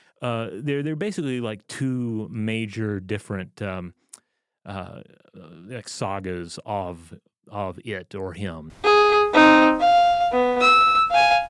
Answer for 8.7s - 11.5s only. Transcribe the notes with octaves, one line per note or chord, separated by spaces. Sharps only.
G#4
C4 D#4
F5
B3
E6
F5 G#5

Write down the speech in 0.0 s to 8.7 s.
uh, they're they're basically like two major different um, uh, like sagas of of it or him.